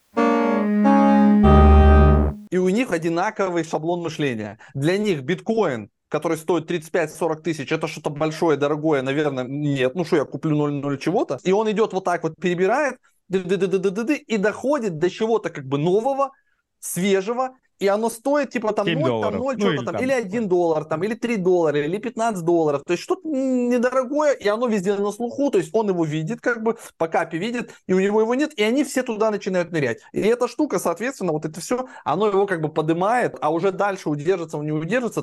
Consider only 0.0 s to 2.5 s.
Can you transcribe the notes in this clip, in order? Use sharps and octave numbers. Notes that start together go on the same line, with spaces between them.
G#3 A#3 D4 C#5
C#4 D#4
D2 G4 D#5
D2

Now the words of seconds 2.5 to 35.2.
и у них одинаковый шаблон мышления. Для них биткоин который стоит 35-40 тысяч, это что-то большое, дорогое, наверное, нет, ну что, я куплю 0-0 чего-то, и он идет вот так вот, перебирает, и доходит до чего-то как бы нового, свежего, и оно стоит типа там 0, долларов. там 0, ну, что-то там, там, или 1 доллар, там, или 3 доллара, или 15 долларов. То есть что-то недорогое, и оно везде на слуху, то есть он его видит, как бы по капе видит, и у него его нет, и они все туда начинают нырять. И эта штука, соответственно, вот это все, оно его как бы поднимает, а уже дальше удержится, он не удержится.